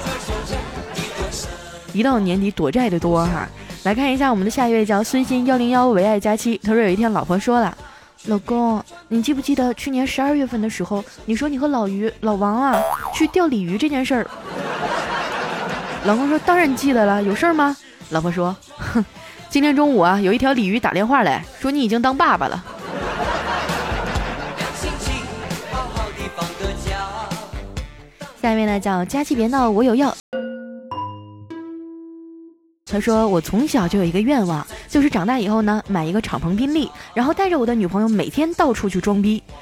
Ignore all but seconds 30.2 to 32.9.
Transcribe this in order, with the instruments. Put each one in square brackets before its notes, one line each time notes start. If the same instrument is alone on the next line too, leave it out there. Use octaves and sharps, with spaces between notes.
[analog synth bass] A#3 [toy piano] C5
[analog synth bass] G#2 [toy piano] B5
[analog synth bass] E4